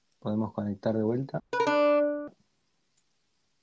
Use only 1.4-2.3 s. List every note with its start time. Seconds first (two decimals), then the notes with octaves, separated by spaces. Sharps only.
1.53 B4
1.60 A#4
1.67 D4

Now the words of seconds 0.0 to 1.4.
podemos conectar de vuelta.